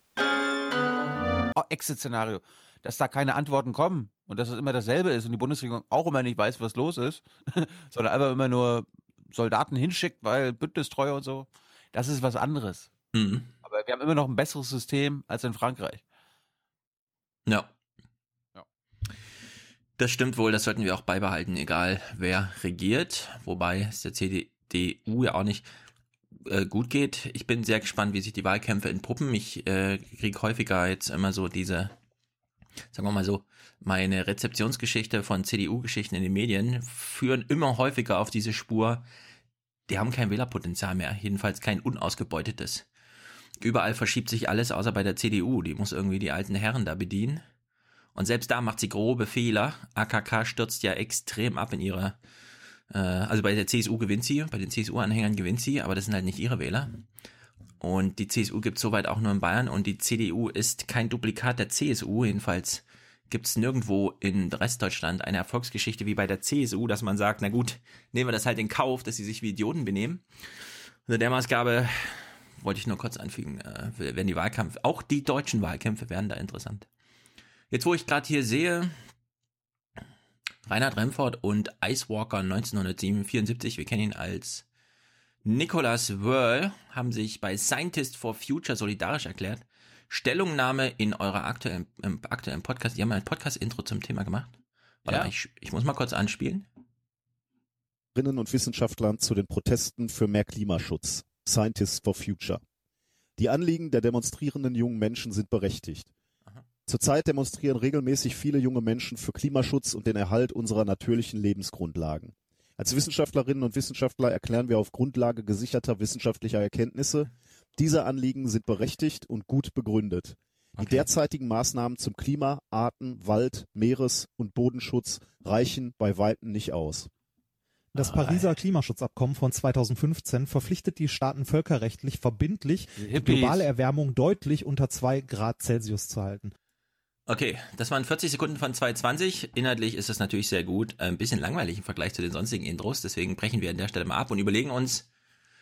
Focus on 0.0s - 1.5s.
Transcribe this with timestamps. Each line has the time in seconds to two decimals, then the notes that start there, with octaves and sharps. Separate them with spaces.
0.17 C#4 G#4 C5 A6
0.71 D3 B3 F#6
1.13 F2 A#3 D5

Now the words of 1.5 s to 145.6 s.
Oh, Exit-Szenario. Dass da keine Antworten kommen und dass es immer dasselbe ist und die Bundesregierung auch immer nicht weiß, was los ist, sondern einfach immer nur Soldaten hinschickt, weil Bündnistreue und so. Das ist was anderes. Mhm. Aber wir haben immer noch ein besseres System als in Frankreich. Ja. Das stimmt wohl, das sollten wir auch beibehalten, egal wer regiert, wobei es der CDU ja auch nicht äh, gut geht. Ich bin sehr gespannt, wie sich die Wahlkämpfe entpuppen. Ich äh, kriege häufiger jetzt immer so diese, sagen wir mal so, meine Rezeptionsgeschichte von CDU-Geschichten in den Medien führen immer häufiger auf diese Spur, die haben kein Wählerpotenzial mehr, jedenfalls kein unausgebeutetes. Überall verschiebt sich alles, außer bei der CDU. Die muss irgendwie die alten Herren da bedienen. Und selbst da macht sie grobe Fehler. AKK stürzt ja extrem ab in ihrer, äh, also bei der CSU gewinnt sie, bei den CSU-Anhängern gewinnt sie, aber das sind halt nicht ihre Wähler. Und die CSU gibt soweit auch nur in Bayern und die CDU ist kein Duplikat der CSU, jedenfalls gibt es nirgendwo in Restdeutschland eine Erfolgsgeschichte wie bei der CSU, dass man sagt, na gut, nehmen wir das halt in Kauf, dass sie sich wie Idioten benehmen. Unter der Maßgabe wollte ich nur kurz anfügen, äh, werden die Wahlkämpfe, auch die deutschen Wahlkämpfe werden da interessant. Jetzt, wo ich gerade hier sehe, Reinhard Remford und Icewalker 1974, wir kennen ihn als Nicholas Whirl, haben sich bei Scientist for Future solidarisch erklärt. Stellungnahme in eurer aktuellen, im aktuellen Podcast. Die haben ein Podcast-Intro zum Thema gemacht. Warte Ja. mal, ich, ich muss mal kurz anspielen. Wissenschaftlerinnen und Wissenschaftlern zu den Protesten für mehr Klimaschutz. Scientists for Future. Die Anliegen der demonstrierenden jungen Menschen sind berechtigt. Zurzeit demonstrieren regelmäßig viele junge Menschen für Klimaschutz und den Erhalt unserer natürlichen Lebensgrundlagen. Als Wissenschaftlerinnen und Wissenschaftler erklären wir auf Grundlage gesicherter wissenschaftlicher Erkenntnisse, diese Anliegen sind berechtigt und gut begründet. Die derzeitigen Maßnahmen zum Klima, Arten, Wald, Meeres- und Bodenschutz reichen bei Weitem nicht aus. Das Pariser Klimaschutzabkommen von 2015 verpflichtet die Staaten völkerrechtlich verbindlich, die Hippies. globale Erwärmung deutlich unter zwei Grad Celsius zu halten. Okay, das waren 40 Sekunden von 220. Inhaltlich ist das natürlich sehr gut. Ein bisschen langweilig im Vergleich zu den sonstigen Intros. Deswegen brechen wir an der Stelle mal ab und überlegen uns,